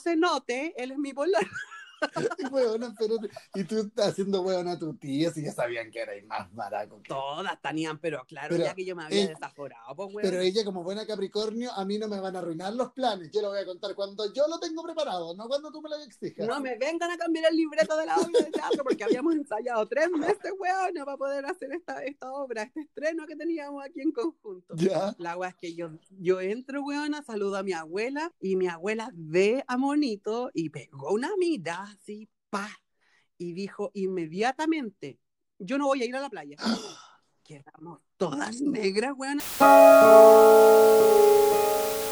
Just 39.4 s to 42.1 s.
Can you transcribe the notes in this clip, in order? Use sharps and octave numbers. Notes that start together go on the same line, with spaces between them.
C#4 D#5 E5 G5
A3 A4
G#4
D#5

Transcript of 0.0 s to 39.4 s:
se note, él es mi polar. Weona, pero, y tú estás haciendo weón a tu tía si ya sabían que erais más barato. que- Todas tenían, pero claro, Pero, ya que yo me había desaforado, pues. Pero ella, como buena Capricornio, a mí no me van a arruinar los planes. Yo lo voy a contar cuando yo lo tengo preparado, no cuando tú me lo exijas. No me vengan a cambiar el libreto de la obra de teatro porque habíamos ensayado tres meses, weón, para poder hacer esta, esta obra, este estreno que teníamos aquí en conjunto. Ya. La weá es que yo, yo entro, weona, saludo a mi abuela y mi abuela ve a Monito y pegó una mirada así, pa, y dijo inmediatamente, yo no voy a ir a la playa. Quedamos todas negras, weón,